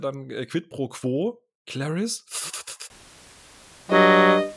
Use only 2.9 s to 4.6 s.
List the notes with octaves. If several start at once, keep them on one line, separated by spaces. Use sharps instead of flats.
G2 F#3 D#5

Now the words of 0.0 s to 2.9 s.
dann äh, Quid pro Quo, Clarice.